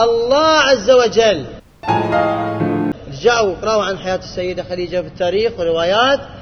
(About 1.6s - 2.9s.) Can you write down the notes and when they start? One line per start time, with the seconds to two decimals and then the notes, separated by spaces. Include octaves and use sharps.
1.83 A5
1.88 A2 F3 G#3 G#5 A#5
2.12 D#5 F5
2.60 D3 F3 A3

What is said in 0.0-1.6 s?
الله عز وجل